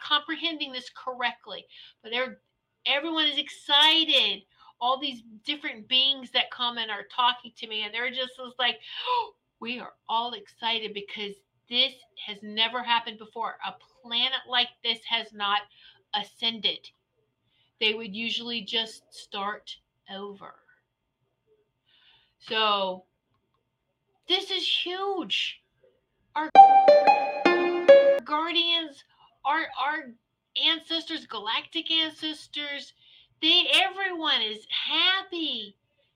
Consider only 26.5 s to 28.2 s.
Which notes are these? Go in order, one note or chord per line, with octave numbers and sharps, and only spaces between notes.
G5
D5
G#5
F4
C#5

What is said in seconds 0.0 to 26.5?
comprehending this correctly. But they're everyone is excited. All these different beings that come and are talking to me, and they're just like, oh, we are all excited because this has never happened before. A planet like this has not ascended they would usually just start over. So, this is huge. Our